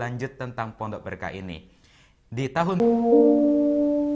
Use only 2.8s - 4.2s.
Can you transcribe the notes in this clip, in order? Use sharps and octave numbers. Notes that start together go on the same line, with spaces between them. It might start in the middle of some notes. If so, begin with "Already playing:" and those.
Already playing: A#3
D4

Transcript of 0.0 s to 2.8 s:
lanjut tentang Pondok Berkah ini. Di tahun